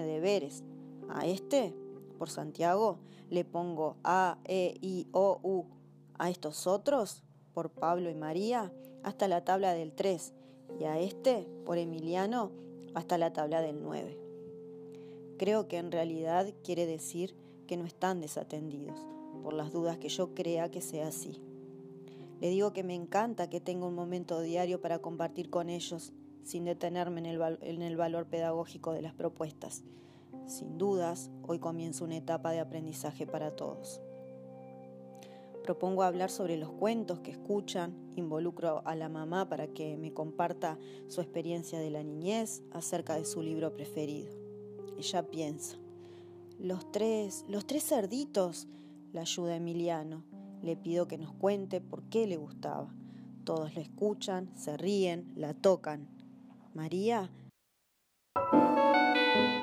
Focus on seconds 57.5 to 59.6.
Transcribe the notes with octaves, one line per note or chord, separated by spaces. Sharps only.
C#5 B5 E6
F3 B3 D4 D#4 A5
C#5
F#5
B4
G#3 B3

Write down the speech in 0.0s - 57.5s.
deberes. A este, por Santiago, le pongo A, E, I, O, U. A estos otros, por Pablo y María hasta la tabla del 3 y a este, por Emiliano, hasta la tabla del 9. Creo que en realidad quiere decir que no están desatendidos, por las dudas que yo crea que sea así. Le digo que me encanta que tenga un momento diario para compartir con ellos, sin detenerme en el, valor pedagógico de las propuestas. Sin dudas, hoy comienza una etapa de aprendizaje para todos. Propongo hablar sobre los cuentos que escuchan, involucro a la mamá para que me comparta su experiencia de la niñez acerca de su libro preferido. Ella piensa, los tres, los tres cerditos, la ayuda Emiliano. Le pido que nos cuente por qué le gustaba. Todos la escuchan, se ríen, la tocan. María